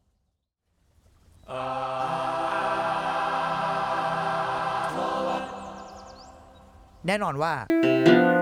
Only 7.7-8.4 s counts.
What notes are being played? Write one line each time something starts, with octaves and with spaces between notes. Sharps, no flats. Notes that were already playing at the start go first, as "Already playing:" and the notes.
Already playing: E4
C3
F3 B3 D4